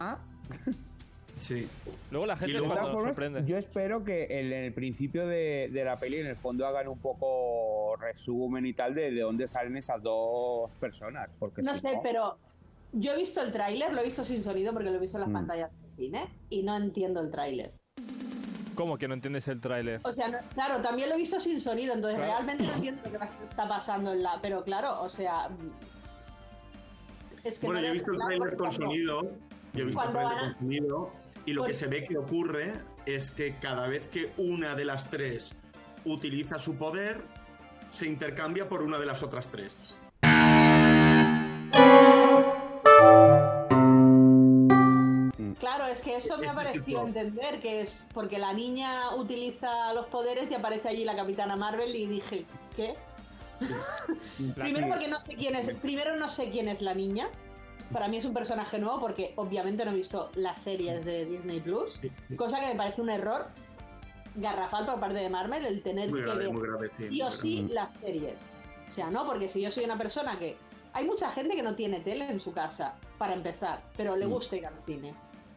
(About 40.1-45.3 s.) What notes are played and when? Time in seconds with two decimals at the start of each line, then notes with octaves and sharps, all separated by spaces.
40.24 D#2
41.73 C4 C#4 B4 D5 G#5
42.86 A4 D5
43.00 A2
43.27 D3
43.70 C3
44.70 G4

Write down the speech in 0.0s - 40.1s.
Ah, Sí. luego la gente luego- cuando formas, sorprende. yo espero que en el principio de, de la peli en el fondo hagan un poco resumen y tal de, de dónde salen esas dos personas. Porque No si sé, pero yo he visto el tráiler, lo he visto sin sonido porque lo he visto en las Mm. pantallas del cine y no entiendo el tráiler. ¿Cómo que no entiendes el tráiler? O sea, no- claro, también lo he visto sin sonido, entonces Claro. realmente no entiendo lo que está pasando en la... Pero claro, o sea... mm, Es que Bueno, no yo he visto el tráiler con sonido. Yo he visto el tráiler con sonido. Y lo que Pues- se ve que ocurre es que cada vez que una de las tres utiliza su poder, se intercambia por una de las otras tres.